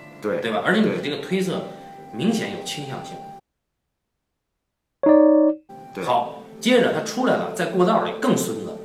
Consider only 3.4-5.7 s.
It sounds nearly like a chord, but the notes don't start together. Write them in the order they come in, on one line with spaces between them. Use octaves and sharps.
C#5 D#4 D5